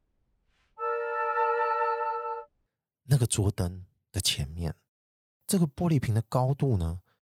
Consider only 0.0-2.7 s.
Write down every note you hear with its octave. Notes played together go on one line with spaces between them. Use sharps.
A#4 D5 A5 E6